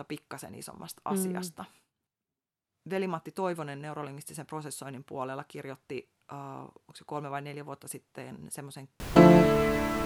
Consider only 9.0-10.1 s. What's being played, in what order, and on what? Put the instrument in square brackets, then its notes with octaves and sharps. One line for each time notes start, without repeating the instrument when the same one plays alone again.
[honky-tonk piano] D3 A3 E4 [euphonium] F3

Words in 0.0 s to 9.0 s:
pikkasen isommasta mm. asiasta. Veli-Matti Toivonen neurolingistisen prosessoinnin puolella kirjoitti, uh, onko se kolme vai neljä vuotta sitten, semmoisen